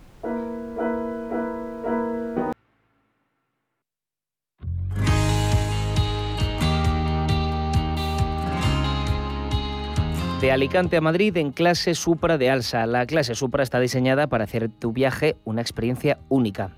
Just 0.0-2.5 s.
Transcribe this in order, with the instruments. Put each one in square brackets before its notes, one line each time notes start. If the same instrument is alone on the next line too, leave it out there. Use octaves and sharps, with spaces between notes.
[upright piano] A#3 E4 B4
A#3 E4 B4
A#3 E4 B4
A#3 E4 B4
D#3 F#3 B3